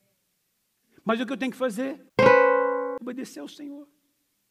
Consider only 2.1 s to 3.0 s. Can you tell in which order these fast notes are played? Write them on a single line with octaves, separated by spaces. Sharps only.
C5 C#4 B4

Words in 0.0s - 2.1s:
Mas o que eu tenho que fazer?